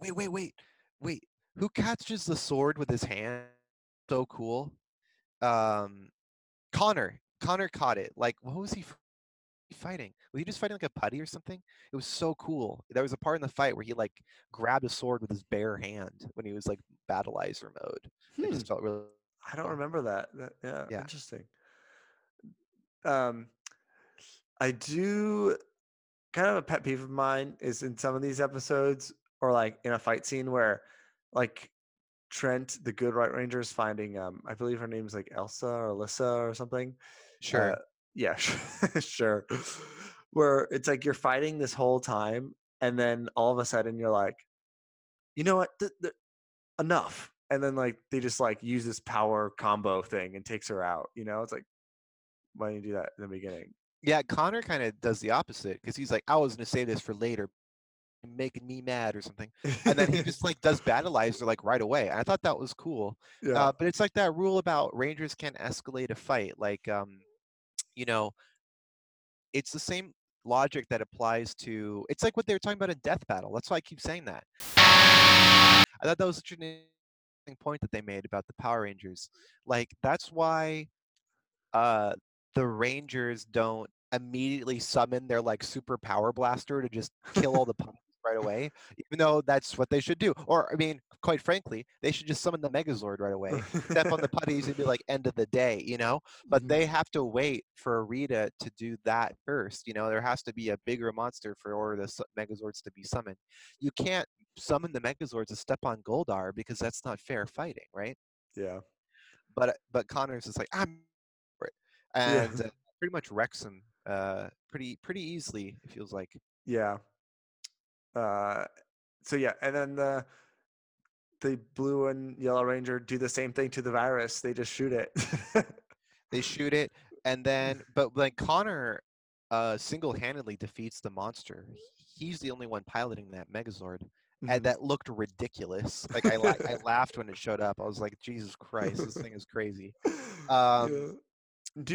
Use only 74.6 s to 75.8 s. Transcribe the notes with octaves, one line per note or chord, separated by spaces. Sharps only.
G2 F#3